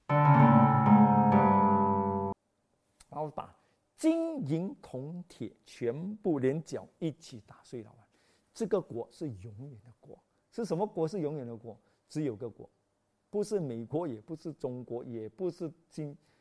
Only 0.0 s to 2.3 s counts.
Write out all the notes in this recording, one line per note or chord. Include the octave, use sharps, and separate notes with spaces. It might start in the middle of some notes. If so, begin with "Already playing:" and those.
D3
C#3
A#2
A2
G#2
G2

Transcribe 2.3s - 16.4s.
然后把金银铜铁全部连脚一起打碎了。这个国是永远的国，是什么国？是永远的国，只有个国，不是美国，也不是中国，也不是金，